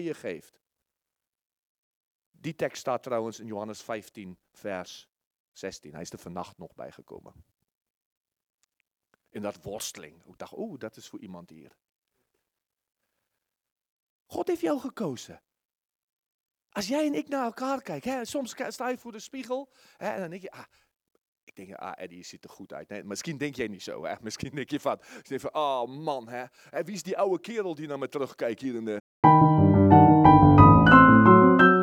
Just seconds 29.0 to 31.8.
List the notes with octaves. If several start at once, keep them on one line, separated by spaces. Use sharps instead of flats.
D#3 G5 B5
D#3
G2
G2
D#3 F#5 A5
D#3
G1 G5 B5
G1
A1 B5 D#6
A1
F#6
C4 C6 E6
A2
F#3 C6 E6
C4
F#3 E6 G6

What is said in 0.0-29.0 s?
je geeft. Die tekst staat trouwens in Johannes 15, vers 16. Hij is er vannacht nog bijgekomen in dat worsteling. Ik dacht, oh, dat is voor iemand hier. God heeft jou gekozen. Als jij en ik naar elkaar kijken, hè, soms sta je voor de spiegel hè, en dan denk je, ah, ik denk, ah, Eddie ziet er goed uit. Nee, misschien denk jij niet zo. Misschien denk je van, van oh man, hè? wie is die oude kerel die naar me terugkijkt hier in de...